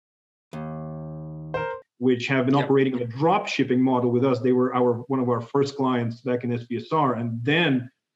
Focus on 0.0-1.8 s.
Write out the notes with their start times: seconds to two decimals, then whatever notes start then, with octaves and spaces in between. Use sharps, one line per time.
0.53 D#2
1.54 A#4 C5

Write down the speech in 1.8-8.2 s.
which have been yep. operating a drop shipping model with us. They were our one of our first clients back in SPSR, and then